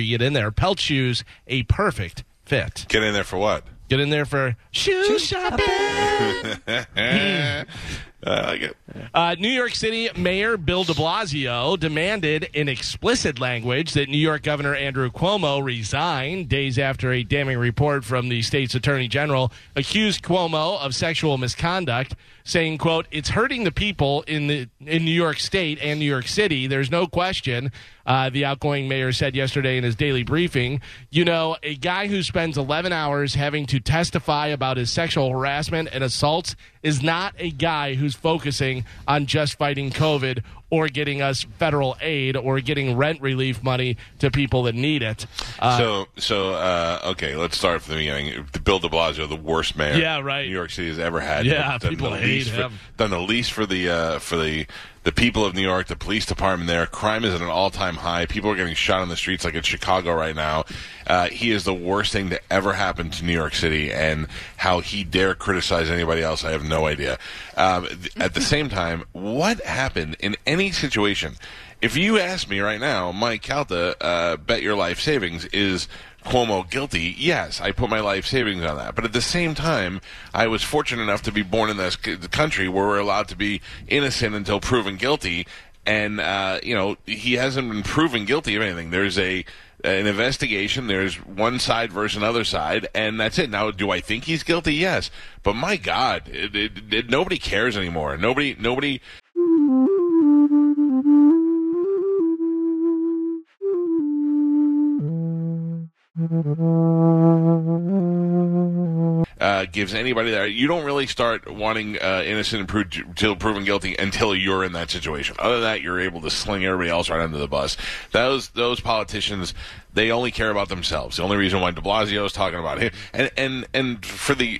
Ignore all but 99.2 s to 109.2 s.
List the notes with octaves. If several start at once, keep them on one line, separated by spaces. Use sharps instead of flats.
F4
E4
D4
C4
G4
F4
E4
D4
D4
D4
C4
D4
E4
F4
G4
F4
G4
E4
E4
G4
F4
E4
D4
D3
E3
E3
E3
D3
E3
F3
G3
F3
E3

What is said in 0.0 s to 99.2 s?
you get in there. Pelt shoes, a perfect fit. Get in there for what? Get in there for shoe shopping. I like it. Uh, New York City Mayor Bill de Blasio demanded in explicit language that New York Governor Andrew Cuomo resign days after a damning report from the state's attorney general accused Cuomo of sexual misconduct, saying, quote, it's hurting the people in the in New York State and New York City. There's no question. Uh, the outgoing mayor said yesterday in his daily briefing, you know, a guy who spends 11 hours having to testify about his sexual harassment and assaults is not a guy who's focusing on just fighting COVID or getting us federal aid or getting rent relief money to people that need it. Uh, so, so uh, okay, let's start from the beginning. Bill De Blasio, the worst mayor, Yeah, right. New York City has ever had. Yeah, done people the hate for- him. done the least for the uh, for the the people of New York, the police department there. Crime is at an all time high. People are getting shot on the streets like in Chicago right now. Uh, he is the worst thing to ever happen to New York City, and how he dare criticize anybody else, I have no idea. Um, th- at the same time, what happened in any situation? If you ask me right now, Mike Calta, uh, bet your life savings is Cuomo guilty? Yes, I put my life savings on that. But at the same time, I was fortunate enough to be born in this country where we're allowed to be innocent until proven guilty. And uh, you know, he hasn't been proven guilty of anything. There's a an investigation. There's one side versus another side, and that's it. Now, do I think he's guilty? Yes, but my God, it, it, it, nobody cares anymore. Nobody, nobody